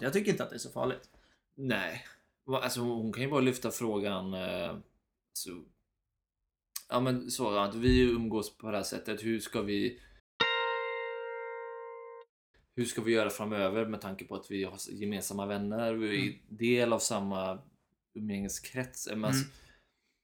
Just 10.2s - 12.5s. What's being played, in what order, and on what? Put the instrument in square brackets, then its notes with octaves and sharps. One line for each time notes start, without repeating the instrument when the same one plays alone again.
[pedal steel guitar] A#4 C5 A#5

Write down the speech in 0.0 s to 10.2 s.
Jag tycker inte att det är så farligt. Nej. Alltså hon kan ju bara lyfta frågan. Eh, så, ja men så att vi umgås på det här sättet. Hur ska vi